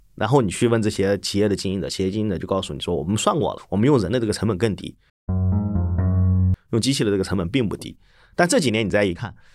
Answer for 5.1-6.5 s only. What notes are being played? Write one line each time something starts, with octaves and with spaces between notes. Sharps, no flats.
F#2
G#2
F2
F#2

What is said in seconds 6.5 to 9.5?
用机器的这个成本并不低。但这几年你再一看，